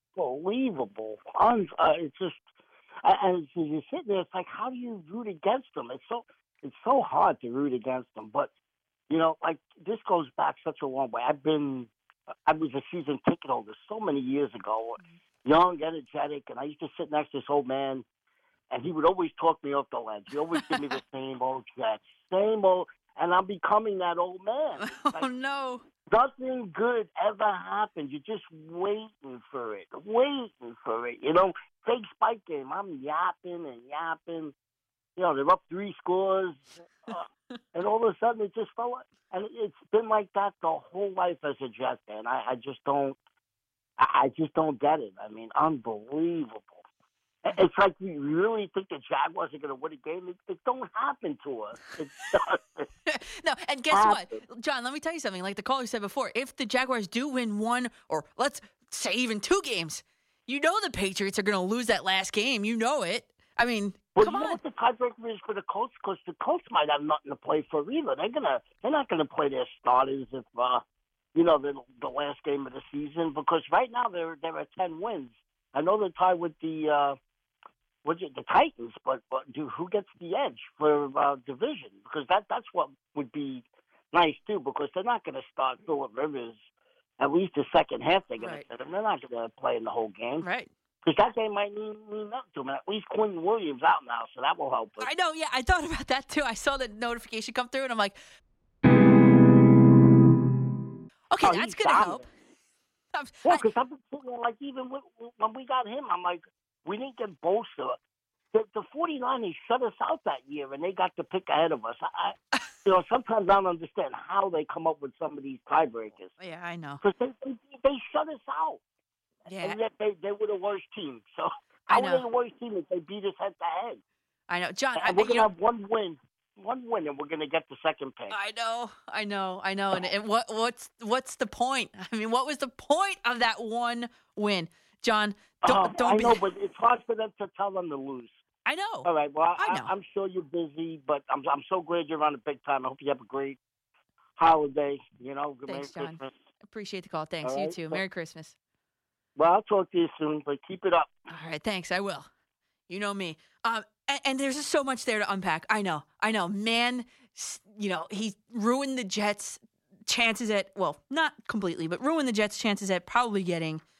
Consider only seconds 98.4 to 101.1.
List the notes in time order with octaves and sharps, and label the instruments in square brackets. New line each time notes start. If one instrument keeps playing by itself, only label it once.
[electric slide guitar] C3 E3 G3 G#3 B3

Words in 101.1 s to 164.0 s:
okay, Oh, that's going to help. I'm- Well, because I'm sitting there, like, even with, when we got him, I'm like, we didn't get Bosa. The, the 49ers shut us out that year, and they got the pick ahead of us. I, you know, sometimes I don't understand how they come up with some of these tiebreakers. Yeah, I know. Because they, they, they shut us out. Yeah. And yet they, they were the worst team. So I how were know. they the worst team if they beat us head to head? I know, John. And we're going to have one win. One win, and we're going to get the second pick. I know, I know, I know. And, and what what's what's the point? I mean, what was the point of that one win, John? Don't, Um, don't I be. know, but it's hard for them to tell them to lose. I know. All right. Well, I I know. I'm sure you're busy, but I'm I'm so glad you're on the big time. I hope you have a great holiday. You know, Merry John. Christmas. Appreciate the call. Thanks. All You right, too. Merry Christmas. Well, I'll talk to you soon, but keep it up. All right, thanks. I will. You know me. Um, and, and there's just so much there to unpack. I know. I know. Man, you know, he ruined the Jets' chances at well, not completely, but ruined the Jets' chances at probably getting